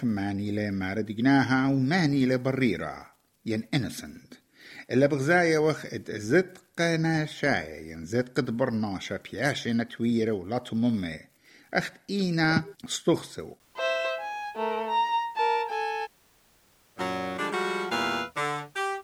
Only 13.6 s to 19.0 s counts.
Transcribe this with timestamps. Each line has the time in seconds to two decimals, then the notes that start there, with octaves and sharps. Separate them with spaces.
13.77 C5 E5
14.20 G#5
14.56 A3 A#4
14.87 A#5
15.36 A#4 A5
15.69 A4 G#5
16.98 F#2 A#2 F#3
17.38 D3 F3 G3 G#3 D4
17.52 F3 G3 G#3 F#4
17.90 E2 A#2 G3 B4 E5 F5
18.36 D3
18.74 G4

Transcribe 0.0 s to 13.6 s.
ماني لمارد جناها وماني لبريرة ين إنسنت. إلا بغزايا وخ زد قنا شاي ين زد قد بياشي نتويرة ولا تممي أخت إينا استخصوا